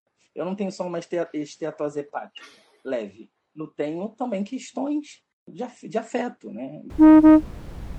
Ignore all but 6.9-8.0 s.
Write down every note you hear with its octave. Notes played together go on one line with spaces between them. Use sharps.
D#4
D#4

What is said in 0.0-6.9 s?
Eu não tenho só uma esteatose hepática leve. Eu tenho também questões de, de afeto, né?